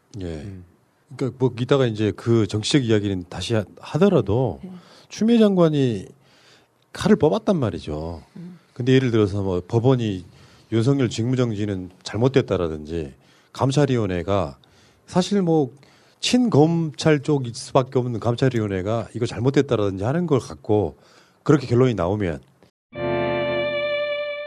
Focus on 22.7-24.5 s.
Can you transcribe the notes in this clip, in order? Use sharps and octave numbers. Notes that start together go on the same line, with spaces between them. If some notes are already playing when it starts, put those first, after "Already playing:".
E2 C3 F3 A3 D5